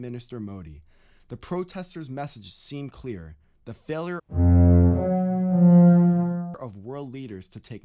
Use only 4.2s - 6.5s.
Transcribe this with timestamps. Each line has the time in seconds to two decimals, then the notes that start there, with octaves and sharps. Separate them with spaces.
4.32 F2
4.94 F#3
5.52 F3